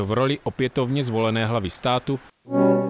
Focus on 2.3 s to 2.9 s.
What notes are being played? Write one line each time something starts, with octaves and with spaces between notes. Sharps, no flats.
B2 G3 C#4